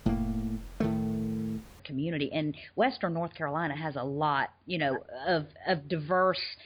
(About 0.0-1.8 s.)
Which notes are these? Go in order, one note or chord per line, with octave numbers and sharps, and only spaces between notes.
F1 A2 A#3
A2 D#3 A3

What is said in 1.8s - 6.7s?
community. And Western North Carolina has a lot, you know, of of diverse